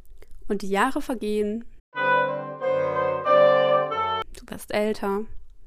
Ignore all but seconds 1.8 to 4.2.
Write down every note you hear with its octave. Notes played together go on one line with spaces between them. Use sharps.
D3 G3 C4 B4
C5
F#2 D3 F#3 B3 C5
C5
D3 G3 C4 D5
F#2 A4